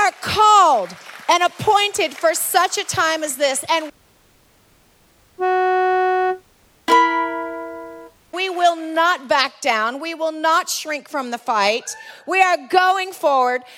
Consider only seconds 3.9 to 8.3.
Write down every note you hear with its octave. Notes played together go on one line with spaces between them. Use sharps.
F#4
E4 A#4 B5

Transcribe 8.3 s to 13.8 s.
we will not back down. We will not shrink from the fight. We are going forward.